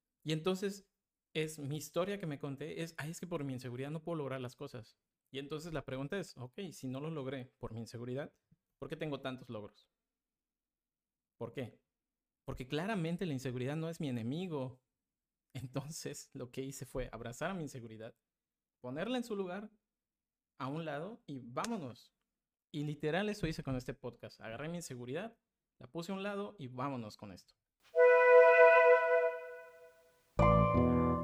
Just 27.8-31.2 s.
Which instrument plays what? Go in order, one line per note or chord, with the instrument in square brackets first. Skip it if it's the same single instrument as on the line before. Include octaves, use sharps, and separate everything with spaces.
[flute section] B4 E5
[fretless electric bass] A1 [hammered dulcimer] D5 C6
[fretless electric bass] E2 B2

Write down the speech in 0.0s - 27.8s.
Y entonces es mi historia que me conté, es, ay, es que por mi inseguridad no puedo lograr las cosas. Y entonces la pregunta es, ok, si no lo logré por mi inseguridad, ¿por qué tengo tantos logros? ¿Por qué? Porque claramente la inseguridad no es mi enemigo. Entonces lo que hice fue abrazar a mi inseguridad, ponerla en su lugar, a un lado y vámonos. Y literal eso hice con este podcast. Agarré mi inseguridad, la puse a un lado y vámonos con esto.